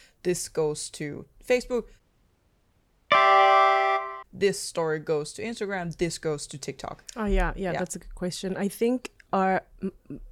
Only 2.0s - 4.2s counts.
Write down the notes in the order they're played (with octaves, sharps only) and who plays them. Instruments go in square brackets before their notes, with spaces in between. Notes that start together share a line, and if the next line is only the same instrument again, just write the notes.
[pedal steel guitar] G4 D5 [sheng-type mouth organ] E5 C6 D6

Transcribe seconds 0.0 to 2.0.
this goes to Facebook,